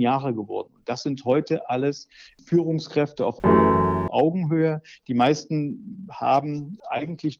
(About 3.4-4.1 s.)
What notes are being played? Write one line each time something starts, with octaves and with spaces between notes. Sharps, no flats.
F#2 E3 A3